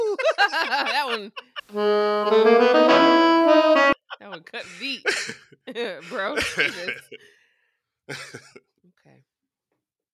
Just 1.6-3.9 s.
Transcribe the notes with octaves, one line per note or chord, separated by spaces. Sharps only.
G#3
G#3
A3
A#3
B3
D#4
B3 C#4 E4
D#4
C#4